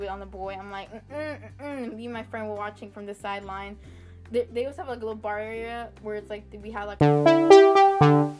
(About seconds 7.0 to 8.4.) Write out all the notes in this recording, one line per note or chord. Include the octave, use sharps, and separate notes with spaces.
D3
E4
G4
G4
D3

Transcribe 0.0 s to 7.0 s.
it on the boy. I'm like mm-mm, mm-mm. me and my friend were watching from the sideline. They, they also have like a little bar area where it's like we had like